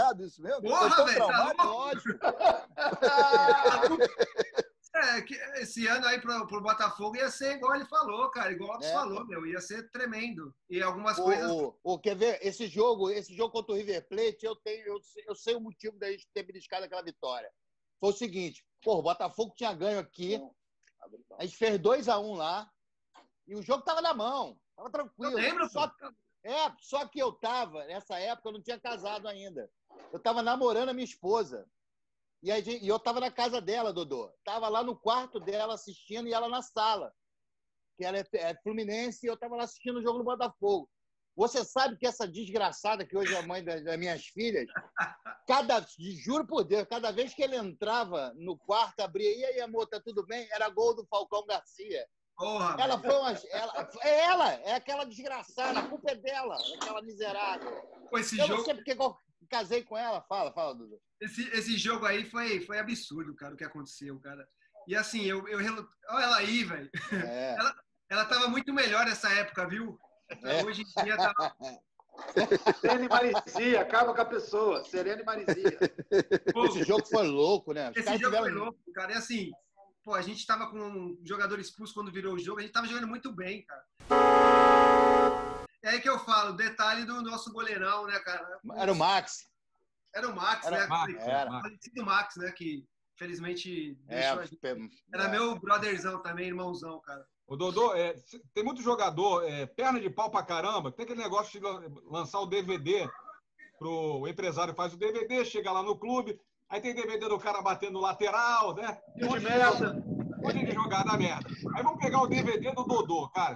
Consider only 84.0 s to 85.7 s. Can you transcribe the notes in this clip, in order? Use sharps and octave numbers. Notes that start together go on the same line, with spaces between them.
B3 C#4 G#4 A4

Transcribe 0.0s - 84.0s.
marcado isso mesmo? Porra, velho, tá lógico. É, que esse ano aí pro, pro Botafogo ia ser igual ele falou, cara, igual o Lopes é. falou, meu, ia ser tremendo. E algumas o, coisas. O, o, quer ver? Esse jogo, esse jogo contra o River Plate, eu tenho, eu, eu sei o motivo da gente ter beliscado aquela vitória. Foi o seguinte, pô, o Botafogo tinha ganho aqui, a gente fez 2x1 um lá, e o jogo tava na mão, tava tranquilo. Eu lembro, só, é, só que eu tava, nessa época, eu não tinha casado ainda. Eu tava namorando a minha esposa. E, a gente, e eu tava na casa dela, Dodô. Tava lá no quarto dela assistindo e ela na sala. Que ela é, é Fluminense e eu tava lá assistindo o jogo do Botafogo. Você sabe que essa desgraçada que hoje é a mãe das, das minhas filhas, cada, juro por Deus, cada vez que ele entrava no quarto, abria, e aí, amor, tá tudo bem? Era gol do Falcão Garcia. Porra, Ela foi uma. Ela, é ela, é aquela desgraçada, a culpa é dela, aquela miserável. Pô, esse eu jogo, não sei porque eu casei com ela. Fala, fala, Dudu. Esse, esse jogo aí foi, foi absurdo, cara, o que aconteceu, cara. E assim, eu, eu Olha ela aí, velho. É, Ela tava muito melhor nessa época, viu? É. Hoje em dia tá. Serena e Marizia, acaba com a pessoa. Serena e Marizia. Pô, esse jogo foi louco, né? Os Esse jogo foi tiveram- louco, cara. E assim, pô, a gente tava com um jogador expulso quando virou o jogo, a gente tava jogando muito bem, cara.